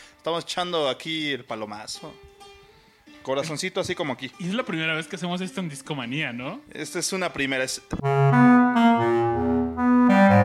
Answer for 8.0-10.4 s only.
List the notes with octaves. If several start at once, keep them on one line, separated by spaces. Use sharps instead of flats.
C#3
B3
A#3
A#2
E2
B3
G3
G#2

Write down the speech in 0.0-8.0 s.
Estamos echando aquí el palomazo. Corazoncito así como aquí. Y es la primera vez que hacemos esto en Discomanía, ¿no? Esta es una primera, es